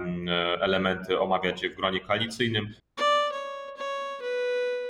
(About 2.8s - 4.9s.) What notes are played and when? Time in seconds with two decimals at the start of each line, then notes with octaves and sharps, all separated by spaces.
2.98 D5
3.32 C#5
3.77 C#5
4.22 B4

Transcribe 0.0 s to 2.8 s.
elementy omawiać w gronie koalicyjnym.